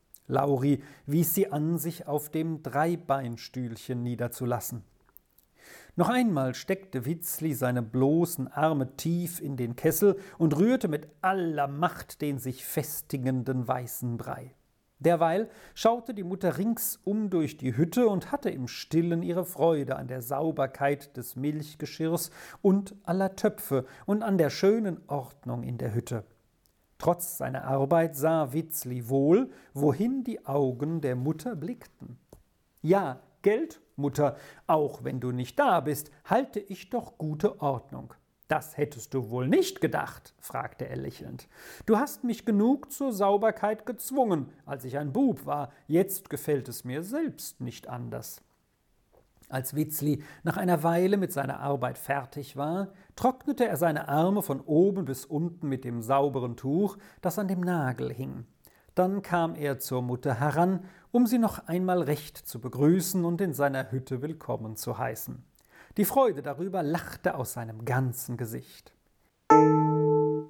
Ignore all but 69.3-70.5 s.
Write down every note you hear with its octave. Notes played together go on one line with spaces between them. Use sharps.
D#3 A4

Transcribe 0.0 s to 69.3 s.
Lauri wies sie an, sich auf dem Dreibeinstühlchen niederzulassen. Noch einmal steckte Witzli seine bloßen Arme tief in den Kessel und rührte mit aller Macht den sich festigenden weißen Brei. Derweil schaute die Mutter ringsum durch die Hütte und hatte im stillen ihre Freude an der Sauberkeit des Milchgeschirrs und aller Töpfe und an der schönen Ordnung in der Hütte. Trotz seiner Arbeit sah Witzli wohl, wohin die Augen der Mutter blickten. Ja, Geld, Mutter, auch wenn du nicht da bist, halte ich doch gute Ordnung. Das hättest du wohl nicht gedacht, fragte er lächelnd. Du hast mich genug zur Sauberkeit gezwungen, als ich ein Bub war, jetzt gefällt es mir selbst nicht anders. Als Witzli nach einer Weile mit seiner Arbeit fertig war, trocknete er seine Arme von oben bis unten mit dem sauberen Tuch, das an dem Nagel hing. Dann kam er zur Mutter heran, um sie noch einmal recht zu begrüßen und in seiner Hütte willkommen zu heißen. Die Freude darüber lachte aus seinem ganzen Gesicht.